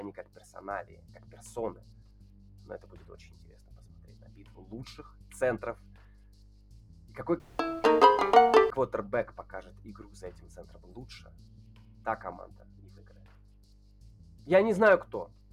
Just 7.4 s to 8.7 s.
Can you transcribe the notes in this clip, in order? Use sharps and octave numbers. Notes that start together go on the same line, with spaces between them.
E4
A3 A#3 D#4
G#4 C5 B5
G3 G#4
A#3 F#5
G4 A4